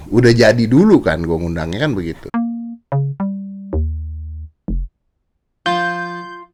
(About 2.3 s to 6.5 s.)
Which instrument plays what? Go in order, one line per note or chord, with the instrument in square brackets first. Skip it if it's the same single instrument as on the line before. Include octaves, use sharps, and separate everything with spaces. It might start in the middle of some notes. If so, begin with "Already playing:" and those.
[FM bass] A#3
C#3
G3
D#2
F1
[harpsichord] F3 A5 [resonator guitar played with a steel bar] F4 [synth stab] G6